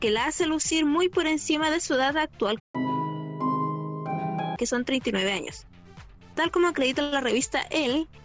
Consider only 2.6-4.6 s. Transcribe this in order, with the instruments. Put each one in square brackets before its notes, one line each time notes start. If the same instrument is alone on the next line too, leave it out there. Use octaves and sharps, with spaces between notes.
[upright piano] C3 D#3 G#3 [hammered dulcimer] B5
[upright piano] C3 D#3 G#3 [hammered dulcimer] C6
[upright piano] C#3 E3 G3 [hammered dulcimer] G5
[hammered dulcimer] G#5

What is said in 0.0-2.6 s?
que la hace lucir muy por encima de su edad actual,